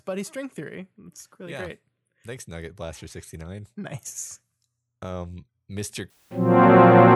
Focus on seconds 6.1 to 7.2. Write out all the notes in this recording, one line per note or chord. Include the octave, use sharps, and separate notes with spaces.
A#2 F3 F#3 C4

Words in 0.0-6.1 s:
buddy string theory. It's really yeah. great. Thanks, Nugget Blaster sixty nine. Nice. Um, Mr.